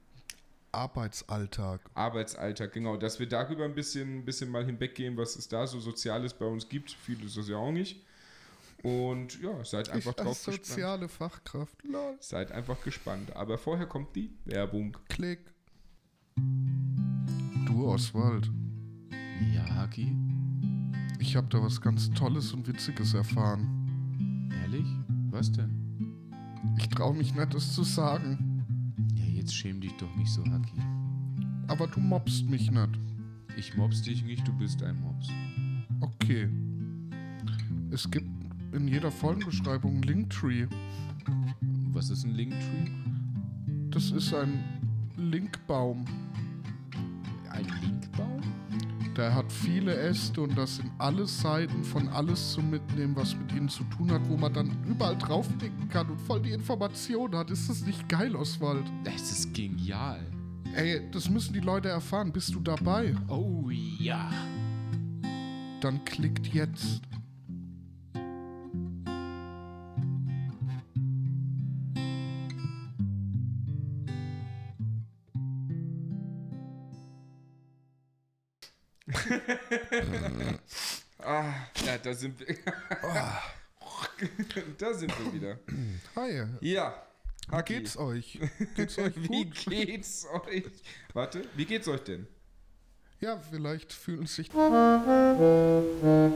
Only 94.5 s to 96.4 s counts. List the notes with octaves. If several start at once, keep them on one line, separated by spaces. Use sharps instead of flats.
D#4
A#3
C4
E3
D#3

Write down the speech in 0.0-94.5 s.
Arbeitsalltag. Arbeitsalltag, genau, dass wir darüber ein bisschen, ein bisschen mal hinweggehen, was es da so Soziales bei uns gibt. Viele ist das ja auch nicht. Und ja, seid einfach ich drauf als gespannt. soziale Fachkraft. Lol. Seid einfach gespannt. Aber vorher kommt die Werbung. Klick. Du, Oswald. Ja, Haki? Ich habe da was ganz Tolles und Witziges erfahren. Ehrlich? Was denn? Ich traue mich nicht, es zu sagen. Ja, jetzt schäm dich doch nicht so, Haki. Aber du mobst mich nicht. Ich mobs dich nicht, du bist ein Mops. Okay. Es gibt in jeder Folgenbeschreibung einen Linktree. Was ist ein Linktree? Das ist ein Linkbaum. Ein Linkbaum? Der hat viele Äste und das sind alle Seiten von alles zum Mitnehmen, was mit ihnen zu tun hat, wo man dann überall draufklicken kann und voll die Information hat. Ist das nicht geil, Oswald? Das ist genial. Ey, das müssen die Leute erfahren. Bist du dabei? Oh ja. Dann klickt jetzt. Ah, ja, da sind wir. da sind wir wieder. Hi. Ja. Wie Haki, geht's euch? Geht's euch Wie gut? geht's euch? Warte, wie geht's euch denn? Ja, vielleicht fühlen sich